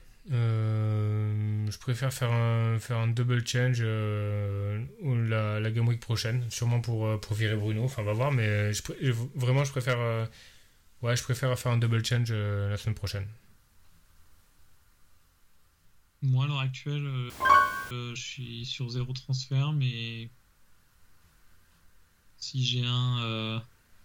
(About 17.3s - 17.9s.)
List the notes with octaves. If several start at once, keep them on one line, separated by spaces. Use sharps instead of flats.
C6 C#6 F#6 G6